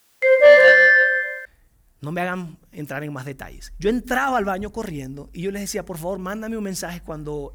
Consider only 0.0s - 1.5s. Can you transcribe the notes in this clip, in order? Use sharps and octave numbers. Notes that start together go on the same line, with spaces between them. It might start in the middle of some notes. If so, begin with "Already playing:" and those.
C5 C7
D5
A6
C7
C5 A6
G6